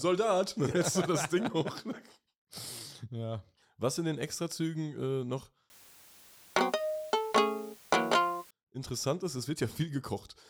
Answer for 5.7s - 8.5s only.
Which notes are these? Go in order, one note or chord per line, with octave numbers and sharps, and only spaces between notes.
F#3 B3 C4
D#5
A4
A3 C#4 G#4
E3 F#3 A#3
F3 D#4 F4